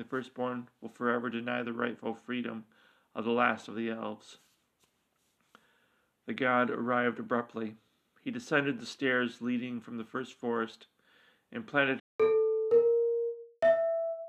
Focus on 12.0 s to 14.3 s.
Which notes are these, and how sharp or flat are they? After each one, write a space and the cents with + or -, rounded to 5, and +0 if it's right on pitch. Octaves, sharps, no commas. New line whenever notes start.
A4 +0
A#4 +5
E5 +5